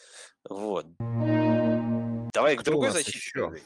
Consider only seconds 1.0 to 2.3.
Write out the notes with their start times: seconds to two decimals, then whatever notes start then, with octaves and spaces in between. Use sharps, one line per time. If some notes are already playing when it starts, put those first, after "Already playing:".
Already playing: A#2
1.21 D#4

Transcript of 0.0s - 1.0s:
Вот.